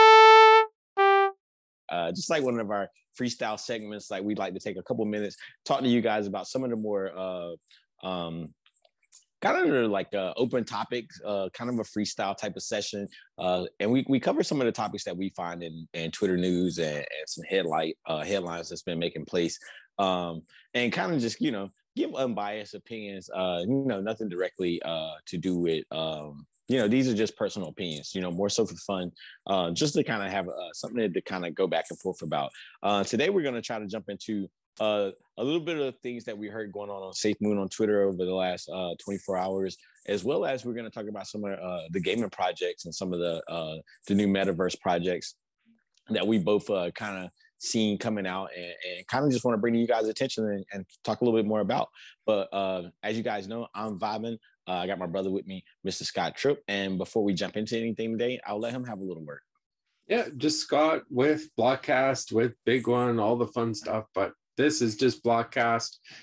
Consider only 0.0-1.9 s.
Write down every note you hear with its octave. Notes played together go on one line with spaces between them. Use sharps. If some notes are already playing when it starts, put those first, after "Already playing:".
Already playing: A4
G4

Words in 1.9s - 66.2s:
Uh, just like one of our freestyle segments, like we'd like to take a couple minutes, talk to you guys about some of the more uh, um, kind of like uh, open topics, uh, kind of a freestyle type of session. Uh, and we, we cover some of the topics that we find in, in Twitter news and, and some headlight uh, headlines that's been making place um, and kind of just you know give unbiased opinions. Uh, you know, nothing directly uh, to do with um, you know these are just personal opinions. You know, more so for fun, uh, just to kind of have uh, something to, kind of go back and forth about. Uh, today we're going to try to jump into uh, a little bit of things that we heard going on on Safe Moon on Twitter over the last uh, 24 hours, as well as we're going to talk about some of uh, the gaming projects and some of the uh, the new metaverse projects that we both uh, kind of seen coming out and, and kind of just want to bring to you guys attention and, and, talk a little bit more about. But uh, as you guys know, I'm Vibin. Uh, I got my brother with me, Mr. Scott Tripp. And before we jump into anything today, I'll let him have a little word. Yeah, just Scott with Blockcast, with Big One, all the fun stuff. But this is just Blockcast.